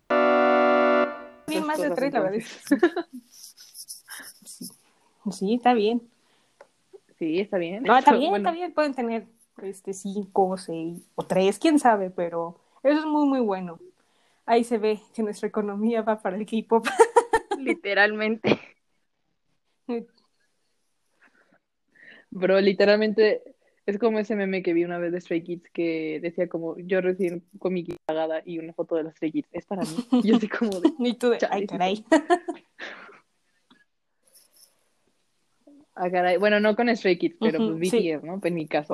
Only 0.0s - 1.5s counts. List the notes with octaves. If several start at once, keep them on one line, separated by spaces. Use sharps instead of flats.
B3 D4 F#4 D5 E5 F5